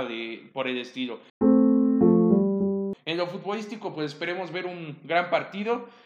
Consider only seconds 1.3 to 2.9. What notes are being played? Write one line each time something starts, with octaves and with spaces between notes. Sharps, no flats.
A3 C4
F3 A3
G3
G3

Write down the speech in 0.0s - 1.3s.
de, por el estilo.